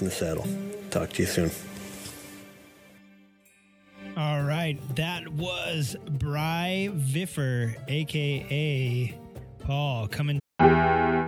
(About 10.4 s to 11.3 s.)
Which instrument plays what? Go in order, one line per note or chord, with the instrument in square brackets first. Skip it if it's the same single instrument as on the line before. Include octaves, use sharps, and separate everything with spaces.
[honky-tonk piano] E2 G4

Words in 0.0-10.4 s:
in the saddle. Talk to you soon. All right, that was Bry Viffer, aka Paul, coming